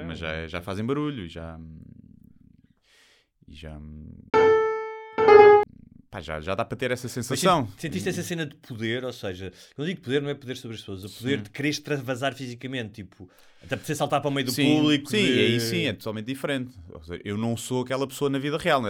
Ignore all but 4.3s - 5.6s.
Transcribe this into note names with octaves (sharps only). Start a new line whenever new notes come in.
A4
A4
G#4
G#4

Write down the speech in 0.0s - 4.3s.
Mas já, já fazem barulho e já. E já.